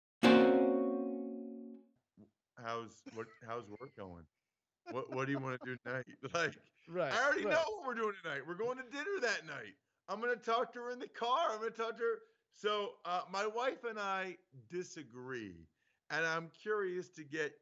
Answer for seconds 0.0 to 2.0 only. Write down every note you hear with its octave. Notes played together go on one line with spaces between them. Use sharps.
A#3 C4 C#4 F#4 C5 D5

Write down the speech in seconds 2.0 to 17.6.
how's what how's work going? What what do you want to do tonight? Like, Right. I already right. know what we're doing tonight. We're going to dinner that night. I'm going to talk to her in the car. I'm going to talk to her. So uh, my wife and I disagree, and I'm curious to get